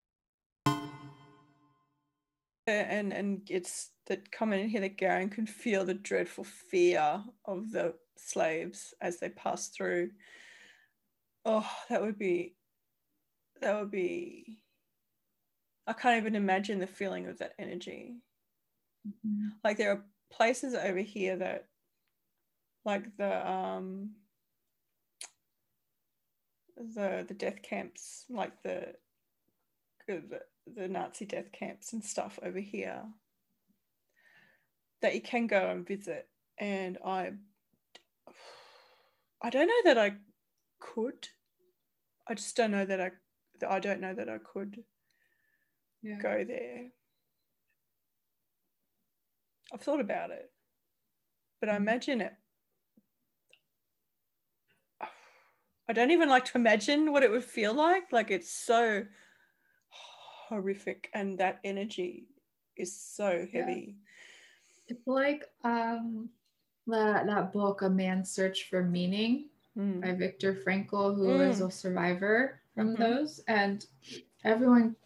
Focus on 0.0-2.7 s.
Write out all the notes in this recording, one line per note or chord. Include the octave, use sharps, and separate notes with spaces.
C#3 D4 C6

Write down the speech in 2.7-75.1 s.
and and it's that comment in here that Garion can feel the dreadful fear of the slaves as they pass through. Oh, that would be that would be I can't even imagine the feeling of that energy. Mm-hmm. Like there are places over here that like the um the the death camps, like the the, the Nazi death camps and stuff over here that you can go and visit and I I don't know that I could. I just don't know that I I don't know that I could yeah. go there. I've thought about it, but I mm-hmm. imagine it. I don't even like to imagine what it would feel like. Like it's so horrific, and that energy is so heavy. Yeah. It's like um, that that book, A Man's Search for Meaning, mm. by Viktor Frankl, who mm. is a survivor from mm-hmm. those. And everyone,